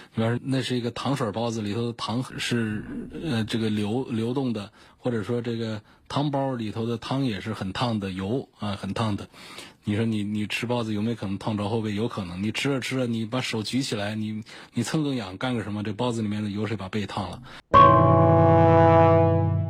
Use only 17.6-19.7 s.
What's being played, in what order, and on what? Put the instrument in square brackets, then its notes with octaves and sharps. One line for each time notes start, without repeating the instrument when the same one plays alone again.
[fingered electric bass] G2 B2 D#3 [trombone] E3 [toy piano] C#5 C6 C#6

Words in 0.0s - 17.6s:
比方说，那是一个糖水包子，里头的糖是呃这个流流动的，或者说这个汤包里头的汤也是很烫的油啊，很烫的。你说你你吃包子有没有可能烫着后背？有可能。你吃着吃着，你把手举起来，你你蹭个痒，干个什么？这包子里面的油水把背烫了，